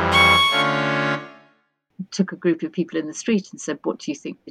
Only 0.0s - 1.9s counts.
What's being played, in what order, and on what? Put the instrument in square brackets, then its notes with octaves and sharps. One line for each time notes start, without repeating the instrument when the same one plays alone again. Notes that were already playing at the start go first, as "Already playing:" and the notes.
Already playing: [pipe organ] F2 E3 G3
[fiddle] C#6
[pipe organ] D3 A3 C#4 F4 C#5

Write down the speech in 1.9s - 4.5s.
took a group of people in the street and said, What do you think the